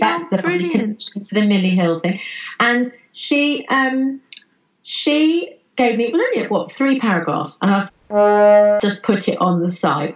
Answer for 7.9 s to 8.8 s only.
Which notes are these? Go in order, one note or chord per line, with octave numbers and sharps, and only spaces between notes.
G#3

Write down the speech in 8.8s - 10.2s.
just put it on the site